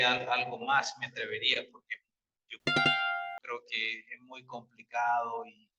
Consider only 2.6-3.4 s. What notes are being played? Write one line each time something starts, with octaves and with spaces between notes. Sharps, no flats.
F5
G5
F5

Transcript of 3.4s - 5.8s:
creo que es muy complicado y,